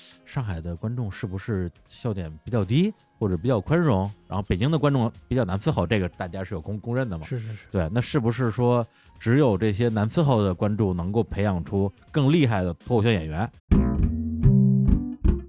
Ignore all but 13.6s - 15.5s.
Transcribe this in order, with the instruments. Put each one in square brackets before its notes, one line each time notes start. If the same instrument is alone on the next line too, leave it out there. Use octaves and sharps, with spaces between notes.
[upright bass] B1 G#3
E2 A#3
C3 G3
B3 D4
D#4 F4